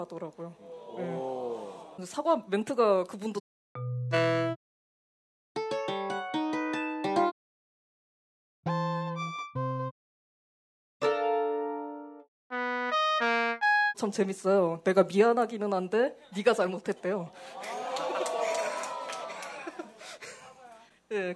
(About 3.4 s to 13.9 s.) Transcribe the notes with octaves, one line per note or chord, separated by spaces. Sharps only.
B2
E3 E4
A4
C#5
G3
F#5
D#4
B4
A5
G3
F4
E3 C5 A5
D6
C3 C5
D4 A4 A#4 F5
B3
D#5
A#3
G#5